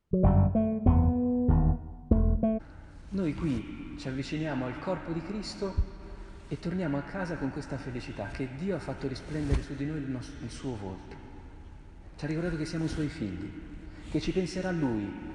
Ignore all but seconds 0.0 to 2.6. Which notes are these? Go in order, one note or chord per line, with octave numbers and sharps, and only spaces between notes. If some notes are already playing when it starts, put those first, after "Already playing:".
F#3
G1 F#2 G3
A3
F#1 E2 C3 B3
E1 D#2
E1 D#2 A3
A3